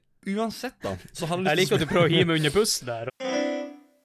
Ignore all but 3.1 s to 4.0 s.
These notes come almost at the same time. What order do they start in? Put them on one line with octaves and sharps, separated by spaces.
C4 B3 E4 D4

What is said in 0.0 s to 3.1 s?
Uansett, da. Så hadde Jeg liker at du prøver å hive meg under bussen der.